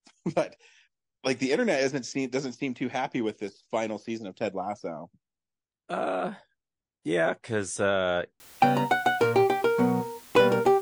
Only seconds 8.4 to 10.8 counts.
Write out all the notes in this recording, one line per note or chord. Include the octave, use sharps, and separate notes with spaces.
C#3 G3 B3 G5
A#5
F#5
F#5
A#2 A#3 A#4
G4
G4
A#4
B2 F#3 B3
B2 G3 A#3 B4
A#4
G4